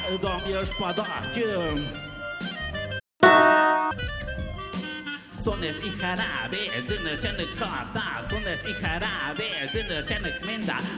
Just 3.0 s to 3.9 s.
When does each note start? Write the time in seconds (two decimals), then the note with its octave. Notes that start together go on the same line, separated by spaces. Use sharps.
3.23 D#4 F#4 E5 A5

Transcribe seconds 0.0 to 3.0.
dom eu șpadoacă